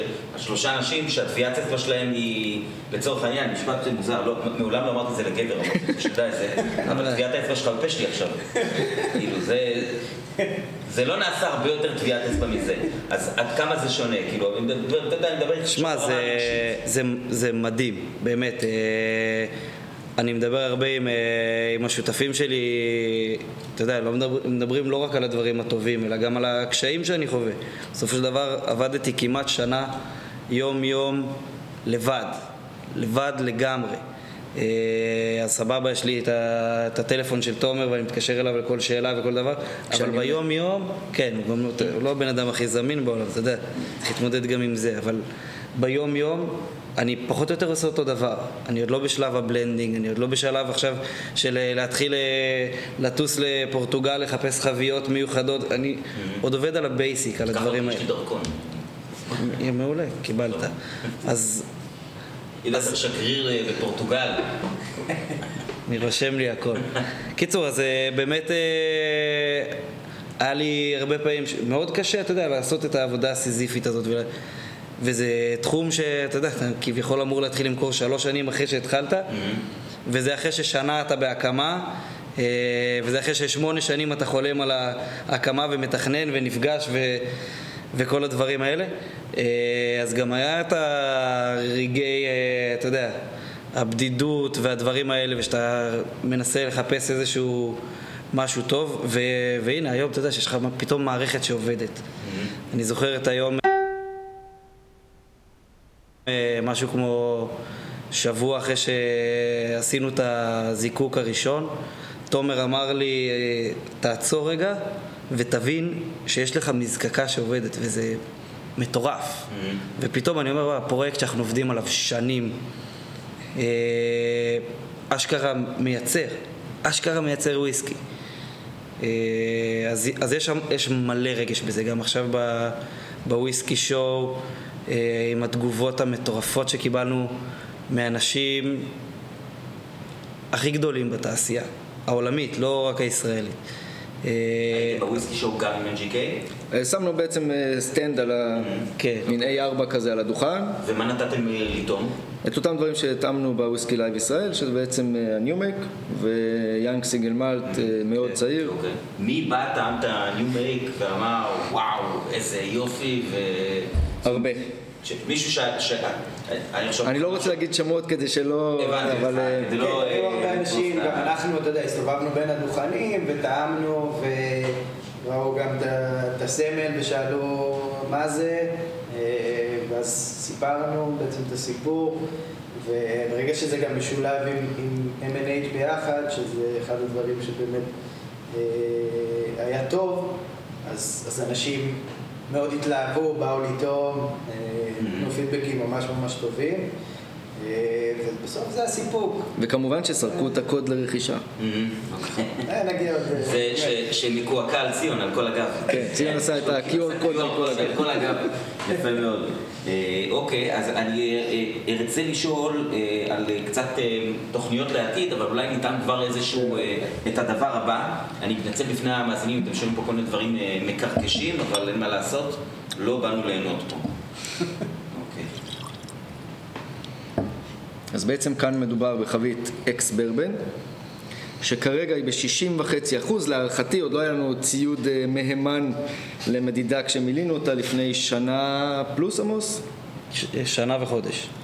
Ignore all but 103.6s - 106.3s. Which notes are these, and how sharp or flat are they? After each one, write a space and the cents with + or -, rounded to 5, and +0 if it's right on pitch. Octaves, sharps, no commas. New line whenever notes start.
G4 -30 G5 -5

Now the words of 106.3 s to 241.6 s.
אה, משהו כמו שבוע אחרי שעשינו את הזיקוק הראשון, תומר אמר לי, אה, תעצור רגע ותבין שיש לך מזקקה שעובדת, וזה מטורף. Mm-hmm. ופתאום אני אומר, הפרויקט שאנחנו עובדים עליו שנים, אה, אשכרה מייצר, אשכרה מייצר וויסקי. אה, אז, אז יש, יש מלא רגש בזה, גם עכשיו ב Whisky Show, אה, עם התגובות המטורפות שקיבלנו מאנשים הכי גדולים בתעשייה, העולמית, לא רק הישראלית. אה, ב Whisky Show גם עם NGK? אה, שמנו בעצם אה, stand על ה... כן. מין A4 כזה על הדוכן, ומה נתתם לטעום? את אותם דברים שהטעמנו ב Whisky Live ישראל, שזה בעצם ה new make ו young single malt מאוד צעיר. אוקיי. מי בא, טעם את ה new make ואמר, וואו, איזה יופי, ו... הרבה. מישהו ש... אני לא רוצה להגיד שמות כדי שלא... הבנתי אבל... היו הרבה אנשים. גם אנחנו, אתה יודע, הסתובבנו בין הדוכנים וטעמנו וראו גם את הסמל ושאלו מה זה, אה, ואז סיפרנו בעצם את הסיפור, וברגע שזה גם משולב עם, עם M&H ביחד, שזה אחד הדברים שבאמת אה, היה טוב, אז, אז אנשים מאוד התלהבו, באו לטעום, אה, נתנו פידבקים ממש ממש טובים. אה, ובסוף זה הסיפוק. וכמובן שסרקו את הקוד לרכישה. אה, עוד... אה, זה ש- שמקועקע על ציון, על כל הגב. כן, ציון עשה את ה-QR קוד על כל הגב. על כל הגב. יפה מאוד. אוקיי, אז אני ארצה לשאול על קצת תוכניות לעתיד, אבל אולי ניתן כבר איזשהו, את הדבר הבא. אני מתנצל בפני המאזינים, אתם שומעים פה כל מיני דברים מקרקשים, אבל אין מה לעשות, לא באנו ליהנות פה. אוקיי. אז בעצם כאן מדובר בחבית אקס ברבן, שכרגע היא ב-60.5 אחוז, להערכתי עוד לא היה לנו ציוד אה, מהימן למדידה כשמילינו אותה לפני שנה פלוס עמוס, ש- שנה וחודש.